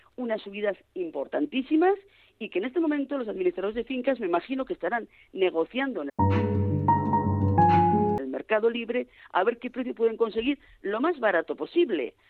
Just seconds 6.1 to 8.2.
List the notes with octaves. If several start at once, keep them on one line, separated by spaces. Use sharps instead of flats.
G2 A#5
G#3
G2
D3
G#3 A#5
G#3
A#5
G2
G2
F3 G#5
F3
G#3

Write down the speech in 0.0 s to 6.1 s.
unas subidas importantísimas y que en este momento los administradores de fincas me imagino que estarán negociando en